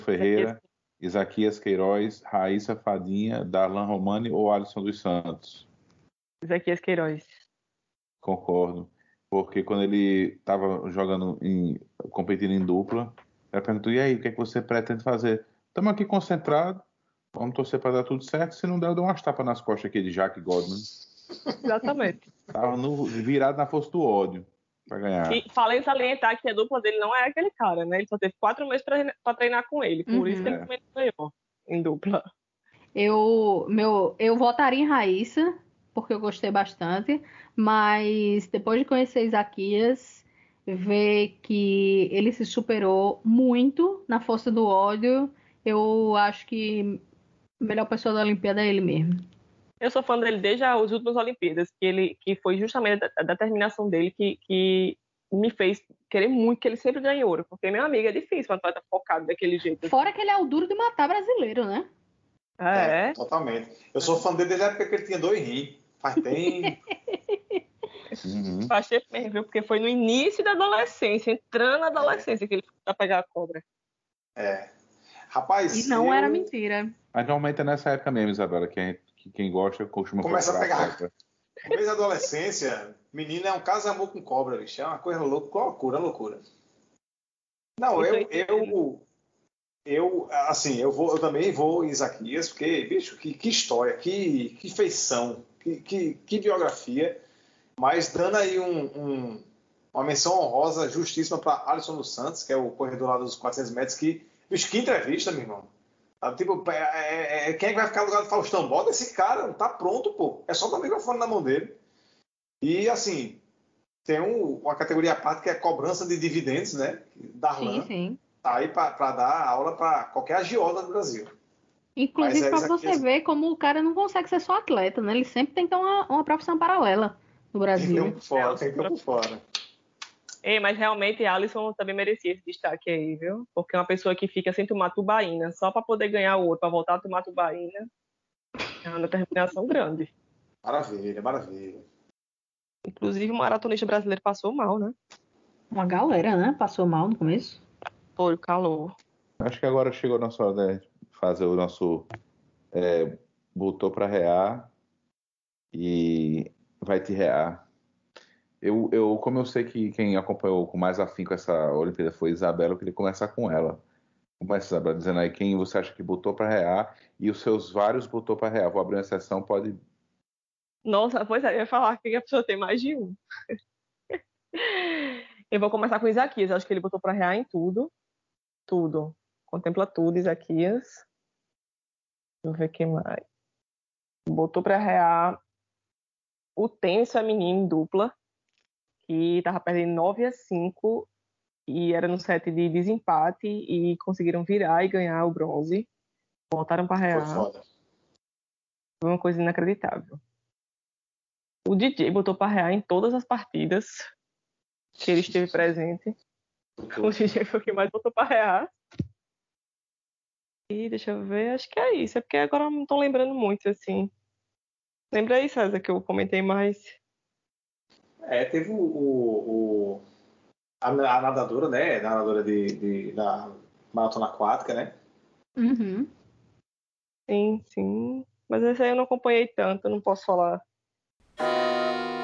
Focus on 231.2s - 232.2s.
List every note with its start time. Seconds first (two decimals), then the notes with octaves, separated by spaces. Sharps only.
231.39 D#3 B3 F4 F#4 D#5